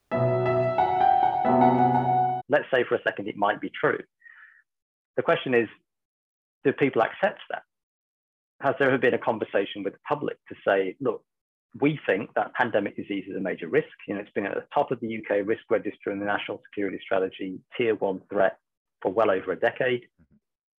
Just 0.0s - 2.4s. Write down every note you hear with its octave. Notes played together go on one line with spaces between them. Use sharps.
B2 F#3 B3 E5
E5
F#5
G5
F#5
C3 F#3 B3 E5
F#5
F#5
F#5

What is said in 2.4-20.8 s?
let's say for a second it might be true. The question is, do people accept that? Has there ever been a conversation with the public to say, look, we think that pandemic disease is a major risk. You know, it's been at the top of the UK risk register in the National Security Strategy, tier one threat for well over a decade.